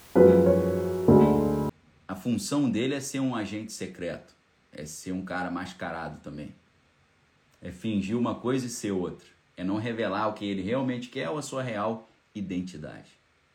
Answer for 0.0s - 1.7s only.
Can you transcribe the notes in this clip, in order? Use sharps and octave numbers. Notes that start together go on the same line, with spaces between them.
F#2 F3 G#3 B4
C#5
D2 D3 G#3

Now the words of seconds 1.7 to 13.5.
a função dele é ser um agente secreto? É ser um cara mascarado também. É fingir uma coisa e ser outra. É não revelar o que ele realmente quer ou a sua real identidade.